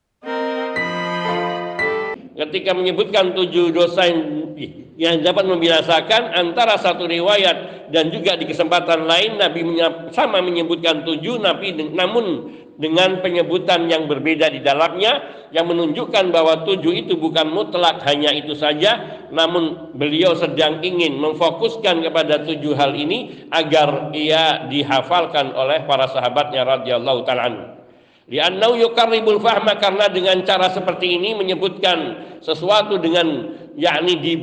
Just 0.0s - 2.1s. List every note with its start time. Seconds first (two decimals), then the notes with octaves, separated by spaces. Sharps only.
0.25 C4 A#4 D#5
0.76 F3 B5 B6
1.25 F4 A4
1.79 G3 A4 B6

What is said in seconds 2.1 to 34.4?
ketika menyebutkan tujuh dosa yang, yang dapat membinasakan antara satu riwayat dan juga di kesempatan lain Nabi sama menyebutkan tujuh Nabi namun dengan penyebutan yang berbeda di dalamnya yang menunjukkan bahwa tujuh itu bukan mutlak hanya itu saja. Namun beliau sedang ingin memfokuskan kepada tujuh hal ini agar ia dihafalkan oleh para sahabatnya radhiyallahu taala Li'annau yukarribul fahma karena dengan cara seperti ini menyebutkan sesuatu dengan yakni